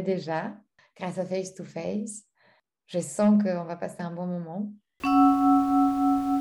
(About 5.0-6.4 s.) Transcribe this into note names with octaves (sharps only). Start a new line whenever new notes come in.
C#4 F#5 E6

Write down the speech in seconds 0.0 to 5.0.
déjà grâce à Face to Face. Je sens qu'on va passer un bon moment,